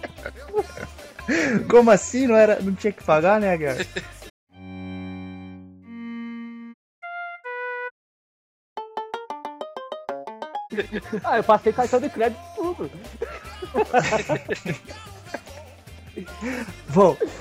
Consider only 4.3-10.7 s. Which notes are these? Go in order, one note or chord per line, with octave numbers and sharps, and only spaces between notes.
F#2 G5
A#3
F5
B4
A4
A4
A#4
D4
D4
D#5
C5
D#5
C#3
A3
D#4
G#5